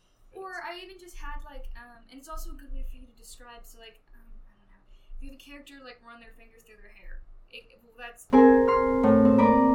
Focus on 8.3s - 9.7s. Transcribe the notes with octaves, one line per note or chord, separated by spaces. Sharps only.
C4 G#4 A#4 G#5
C6 F6
A2
C4
A#3 A#4 B4 D5